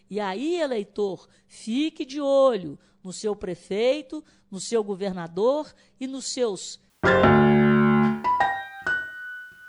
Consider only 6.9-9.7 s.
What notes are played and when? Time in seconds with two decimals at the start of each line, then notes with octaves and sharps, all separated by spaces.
7.04 F#1 G4 C5 F6 G#6 A6
7.23 D2
8.24 B5
8.40 G5 A#6
8.87 F#6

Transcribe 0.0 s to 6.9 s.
E aí, eleitor, fique de olho no seu prefeito, no seu governador e nos seus